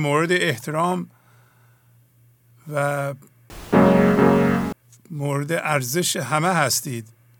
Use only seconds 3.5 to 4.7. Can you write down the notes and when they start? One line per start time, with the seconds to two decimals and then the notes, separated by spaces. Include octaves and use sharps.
3.73 F#2 C#3 F#3 G#3 A#3
4.17 F#2 C#3 F#3 A#3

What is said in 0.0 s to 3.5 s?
مورد احترام و